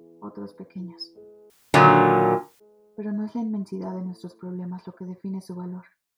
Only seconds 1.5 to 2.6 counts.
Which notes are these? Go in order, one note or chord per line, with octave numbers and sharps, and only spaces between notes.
A#2 D3 D#3 F#3